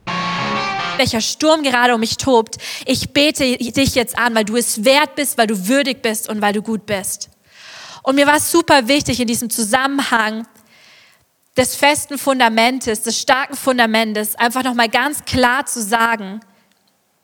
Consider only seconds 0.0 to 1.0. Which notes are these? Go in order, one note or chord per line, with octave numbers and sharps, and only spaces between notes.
F3 C#5
C#2 C#3
G4
F3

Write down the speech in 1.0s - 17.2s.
welcher Sturm gerade um mich tobt, ich bete dich jetzt an, weil du es wert bist, weil du würdig bist und weil du gut bist. Und mir war es super wichtig in diesem Zusammenhang des festen Fundamentes, des starken Fundamentes, einfach nochmal ganz klar zu sagen,